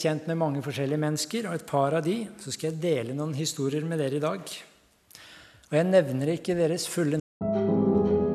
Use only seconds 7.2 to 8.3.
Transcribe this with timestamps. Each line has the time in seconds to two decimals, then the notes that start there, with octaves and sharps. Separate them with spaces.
7.41 G#2 E5
7.55 G4
7.67 E3 G3 C4 G#4
7.80 G4
7.92 E2 G#4
8.10 G#4
8.19 E3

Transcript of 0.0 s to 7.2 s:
kjent med mange forskjellige mennesker, og et par av de så skal jeg dele noen historier med dere i dag. Og jeg nevner ikke deres fulle